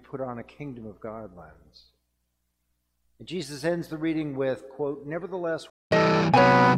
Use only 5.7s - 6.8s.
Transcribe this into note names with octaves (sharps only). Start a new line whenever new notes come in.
E3 G3 A4 D#5
C3 F#3 B3 C#5 G#5